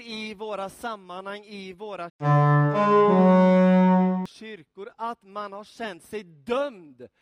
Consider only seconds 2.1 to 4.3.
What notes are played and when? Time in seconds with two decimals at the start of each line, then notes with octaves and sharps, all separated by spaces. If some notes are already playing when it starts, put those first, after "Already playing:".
2.22 D3
2.73 G#3
3.08 F#3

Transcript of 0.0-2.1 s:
i våra sammanhang, i våra